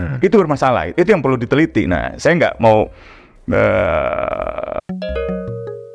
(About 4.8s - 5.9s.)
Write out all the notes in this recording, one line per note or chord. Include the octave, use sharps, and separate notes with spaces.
F#3
C5 D#5
C2
A#4 C#5
F#3
A#2
G#4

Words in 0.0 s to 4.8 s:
itu bermasalah. Itu yang perlu diteliti. Nah, saya nggak mau eh,